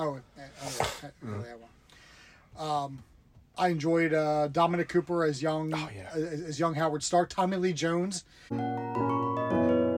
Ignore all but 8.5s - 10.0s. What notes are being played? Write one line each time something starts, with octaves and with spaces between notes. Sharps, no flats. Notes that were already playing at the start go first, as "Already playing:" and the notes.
Already playing: A#2 A#3 C#4
F#5
A#5
A#2 A#3 C#4 B5
C#6
B5
D#5
F#2 E3 B3 E4 C#5
B4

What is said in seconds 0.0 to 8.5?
Oh, uh, oh yeah, I really have one. Um, I enjoyed uh, Dominic Cooper as young, Oh, yeah. as, as young Howard Stark. Tommy Lee Jones.